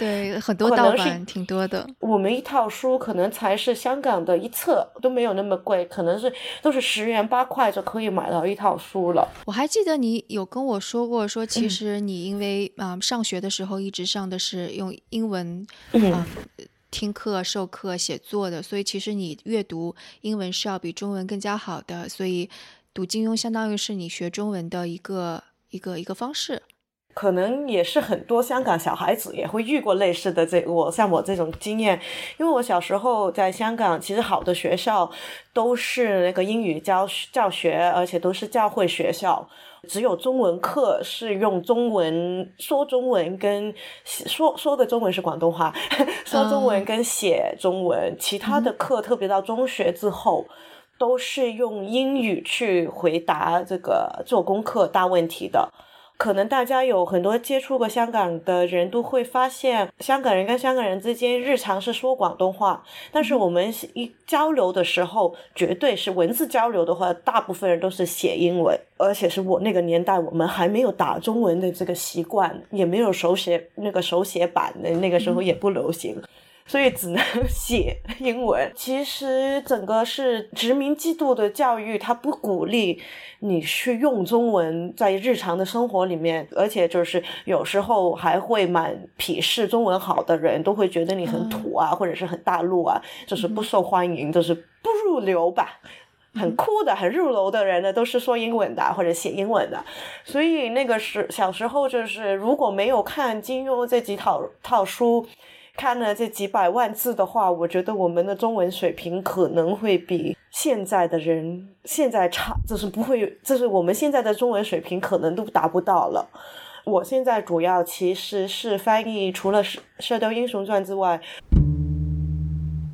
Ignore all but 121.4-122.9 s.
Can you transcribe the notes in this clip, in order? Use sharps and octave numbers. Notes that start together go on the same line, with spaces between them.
D#2 D3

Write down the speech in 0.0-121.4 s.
对，很多盗版挺多的。我们一套书可能才是香港的一册都没有那么贵，可能是都是十元八块就可以买到一套书了。我还记得你有跟我说过，说其实你因为啊上学的时候一直上的是用英文啊听课、授课、写作的，所以其实你阅读英文是要比中文更加好的，所以读金庸相当于是你学中文的一个。一个一个方式，可能也是很多香港小孩子也会遇过类似的这我像我这种经验，因为我小时候在香港，其实好的学校都是那个英语教教学，而且都是教会学校，只有中文课是用中文说中文跟说说的中文是广东话，说中文跟写中文，其他的课特别到中学之后。都是用英语去回答这个做功课大问题的，可能大家有很多接触过香港的人都会发现，香港人跟香港人之间日常是说广东话，但是我们一交流的时候，绝对是文字交流的话，大部分人都是写英文，而且是我那个年代，我们还没有打中文的这个习惯，也没有手写那个手写版的，那个时候也不流行。所以只能 写英文。其实整个是殖民制度的教育，它不鼓励你去用中文在日常的生活里面，而且就是有时候还会蛮鄙视中文好的人，都会觉得你很土啊，或者是很大陆啊，就是不受欢迎，就是不入流吧。很酷的、很入流的人呢，都是说英文的或者写英文的。所以那个时小时候，就是如果没有看金庸这几套套书。看了这几百万字的话，我觉得我们的中文水平可能会比现在的人现在差，就是不会，就是我们现在的中文水平可能都达不到了。我现在主要其实是翻译，除了《射射雕英雄传》之外，